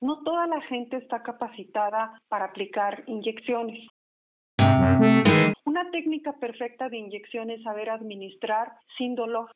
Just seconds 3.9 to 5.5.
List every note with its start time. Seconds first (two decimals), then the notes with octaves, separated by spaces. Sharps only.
4.59 G#2 C3
4.77 F#2
4.99 A3
5.25 D#3 E3 G#3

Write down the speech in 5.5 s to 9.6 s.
Una técnica perfecta de inyección es saber administrar sin dolor.